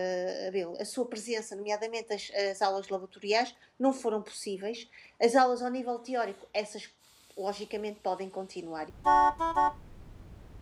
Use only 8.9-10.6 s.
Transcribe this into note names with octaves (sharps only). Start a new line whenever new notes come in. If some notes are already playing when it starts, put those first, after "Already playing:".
D4 F#4
E4
D4 F#4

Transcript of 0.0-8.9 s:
Abel. A sua presença, nomeadamente as, as, aulas laboratoriais, não foram possíveis. As aulas ao nível teórico, essas logicamente podem continuar.